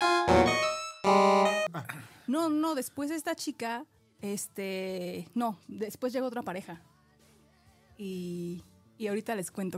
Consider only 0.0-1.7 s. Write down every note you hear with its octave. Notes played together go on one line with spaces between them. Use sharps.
F4 G#5
E2 A#2 F#3
D#5 C#6
E6
G3 G#3
D#5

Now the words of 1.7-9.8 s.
ah, No, no, después esta chica, este... No, después llegó otra pareja. Y, y ahorita les cuento.